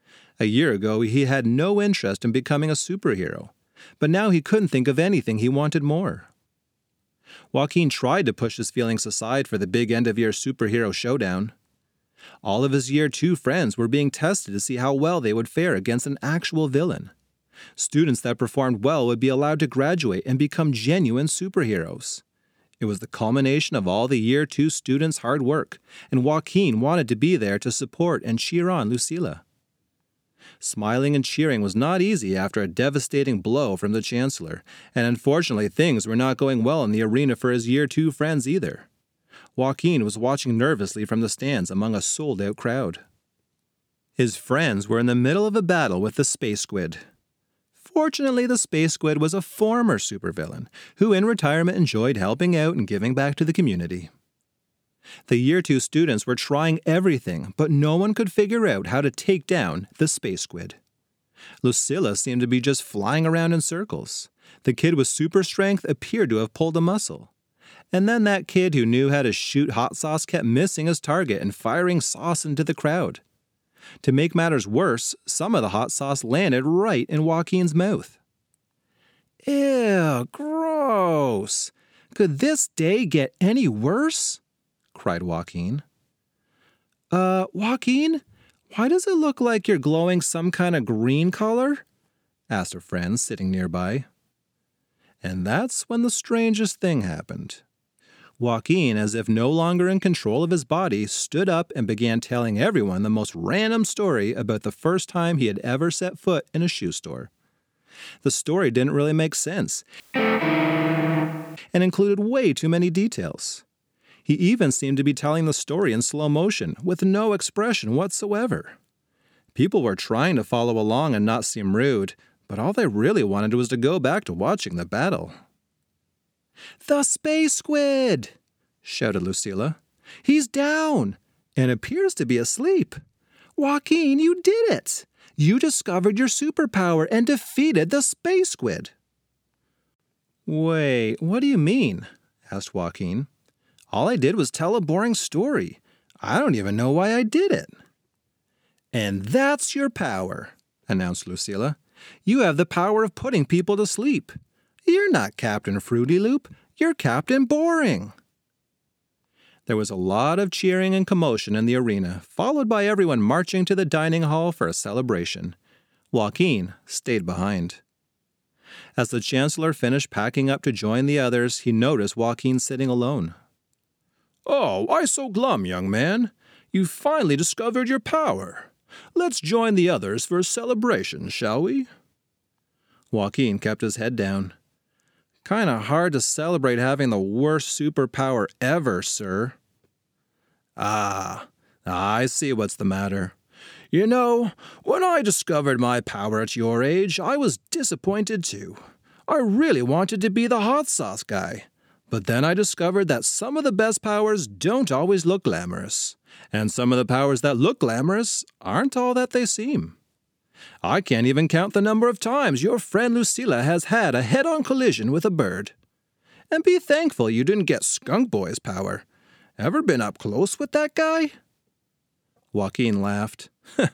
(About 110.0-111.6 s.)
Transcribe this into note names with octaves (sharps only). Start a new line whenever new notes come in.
A3 C4
D#3 E4